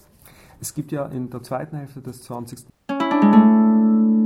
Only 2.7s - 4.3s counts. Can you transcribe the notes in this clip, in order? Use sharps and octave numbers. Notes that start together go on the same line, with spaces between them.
C#4
E4
D4
G#3
A3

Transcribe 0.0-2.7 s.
Es gibt ja in der zweiten Hälfte des 20.